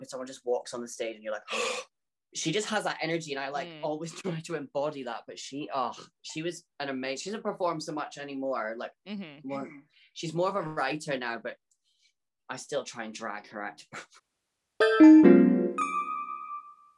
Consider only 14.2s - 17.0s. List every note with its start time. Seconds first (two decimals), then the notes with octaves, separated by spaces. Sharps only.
14.80 A4 D#5 E5 E6 G6 A6
15.00 D#4 A5
15.23 F#3 G#3 B3 C#4 F4
15.78 D6 D#6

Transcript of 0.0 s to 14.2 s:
someone just walks on the stage and you're like, she just has that energy, and I like Mm. always try to embody that. But she, oh, she was an amazing. She doesn't perform so much anymore. Like hmm more, she's more of a writer now, but I still try and drag her out to,